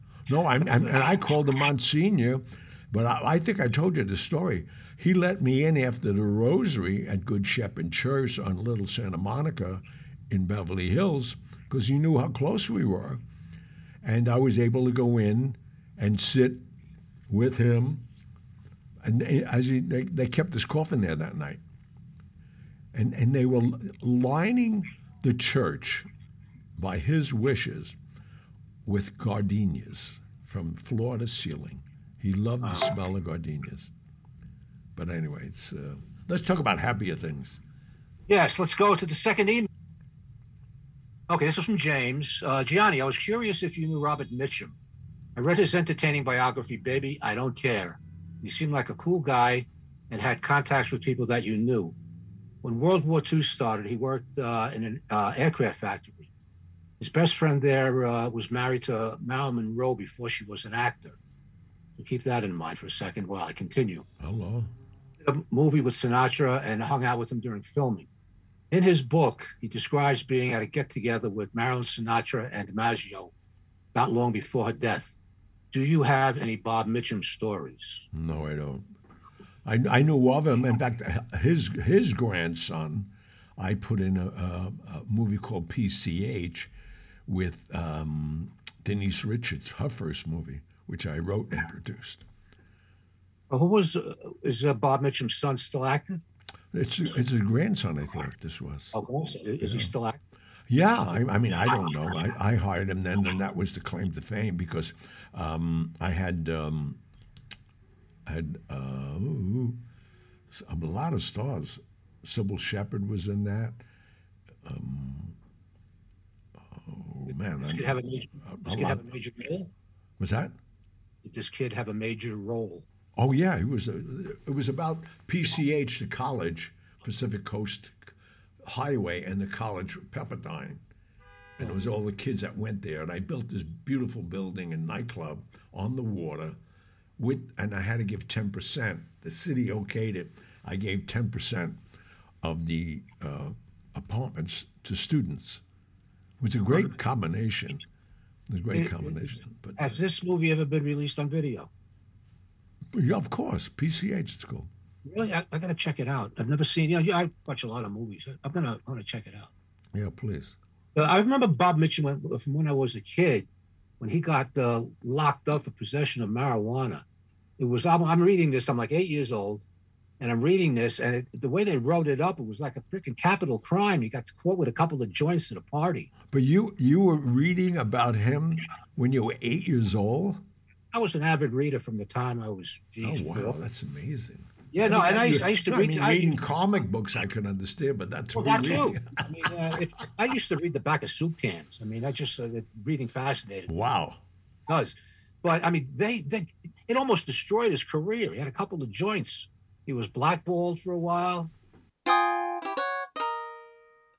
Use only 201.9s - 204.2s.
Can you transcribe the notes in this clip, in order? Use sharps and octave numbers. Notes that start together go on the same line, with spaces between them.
F4 G5 G#5 D#6
E4 G4
C#5 F#5
A#4 D#5